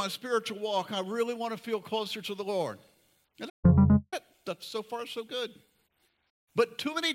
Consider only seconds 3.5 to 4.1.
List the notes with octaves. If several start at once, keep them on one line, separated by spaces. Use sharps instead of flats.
F2 C#3 F3
G3
G#3